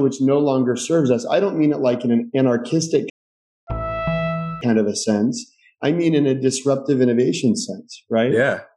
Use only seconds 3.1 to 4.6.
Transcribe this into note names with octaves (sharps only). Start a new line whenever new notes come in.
A1 E5
E3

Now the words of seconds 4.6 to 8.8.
kind of a sense. I mean in a disruptive innovation sense, right? Yeah.